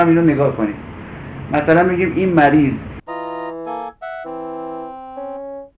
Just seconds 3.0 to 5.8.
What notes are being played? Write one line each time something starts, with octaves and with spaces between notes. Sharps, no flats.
E3 F4 D#5 A#5
A#3 A4 G#5
E5 F#5
E3 C4
C#4